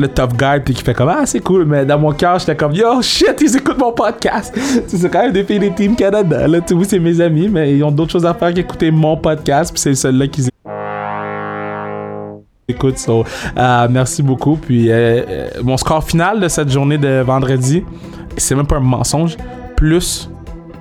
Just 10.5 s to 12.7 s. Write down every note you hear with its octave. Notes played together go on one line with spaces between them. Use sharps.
G#2 D#3